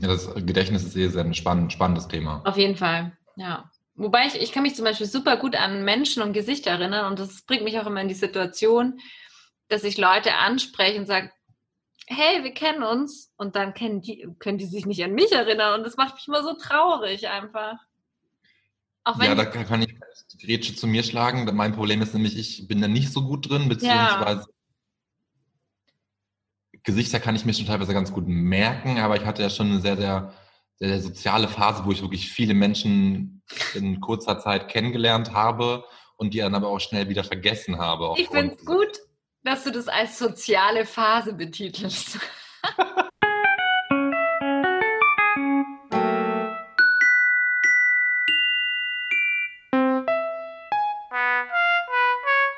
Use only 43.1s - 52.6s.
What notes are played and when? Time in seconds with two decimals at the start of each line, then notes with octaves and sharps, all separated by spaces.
43.23 G#4
43.44 G5
43.58 F#5
43.91 C#4
44.12 E5
44.41 C#4
44.64 F#4
44.81 A4
45.02 D6
45.18 G#4
45.36 C#4
45.92 F#3 A3 A#3 E5 G5 A5
46.79 F#6
47.01 B6
47.64 B6
48.28 F7
49.11 D7
49.73 C4
50.08 E5
50.72 G#5
51.13 B3
51.52 F5
51.91 B4
52.26 C#5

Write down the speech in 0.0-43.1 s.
ja das Gedächtnis ist eh sehr ein spann spannendes Thema. Auf jeden Fall, ja. Wobei ich, ich kann mich zum Beispiel super gut an Menschen und Gesichter erinnern und das bringt mich auch immer in die Situation, dass ich Leute anspreche und sage, hey, wir kennen uns und dann kennen die, können die sich nicht an mich erinnern und das macht mich immer so traurig einfach. Auch wenn Ja, da kann ich die Grätsche zu mir schlagen. Mein Problem ist nämlich, ich bin da nicht so gut drin, beziehungsweise Gesichter kann ich mir schon teilweise ganz gut merken, aber ich hatte ja schon eine sehr, sehr, sehr, sehr soziale Phase, wo ich wirklich viele Menschen in kurzer Zeit kennengelernt habe und die dann aber auch schnell wieder vergessen habe. ich finde es gut, dass du das als soziale Phase betitelst.